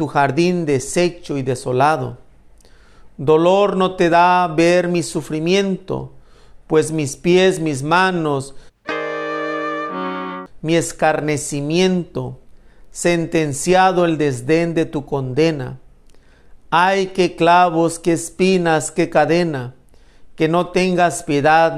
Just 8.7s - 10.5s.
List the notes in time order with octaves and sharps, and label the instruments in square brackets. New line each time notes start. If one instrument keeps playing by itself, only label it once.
[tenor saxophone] D#3 [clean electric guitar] D#4 G#4 C5 [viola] D5 [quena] D6
[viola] F#3 C#4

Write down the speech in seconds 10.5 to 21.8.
mi escarnecimiento, sentenciado el desdén de tu condena. Ay, qué clavos, qué espinas, qué cadena, que no tengas piedad